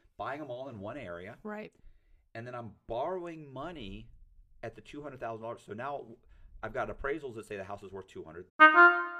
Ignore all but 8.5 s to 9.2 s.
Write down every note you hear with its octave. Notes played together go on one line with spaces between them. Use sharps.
D#4
F4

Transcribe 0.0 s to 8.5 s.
buying them all in one area, Right. and then I'm borrowing money at the $200,000. So now I've got appraisals that say the house is worth 200.